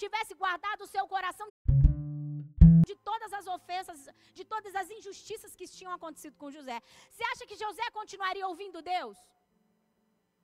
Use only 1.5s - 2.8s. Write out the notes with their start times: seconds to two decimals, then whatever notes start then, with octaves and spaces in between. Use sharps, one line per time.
1.68 C#3
1.84 D3
2.61 E3